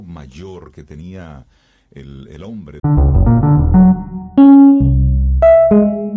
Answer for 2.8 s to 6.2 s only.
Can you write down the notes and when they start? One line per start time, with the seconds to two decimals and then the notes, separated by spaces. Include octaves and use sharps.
2.84 D3
2.97 C#2
3.15 F#1
3.26 A#2
3.43 D3
3.57 D#1
3.74 F#3
4.38 C#4
4.81 C2
5.42 E5
5.71 G#3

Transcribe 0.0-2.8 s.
mayor que tenía el, el hombre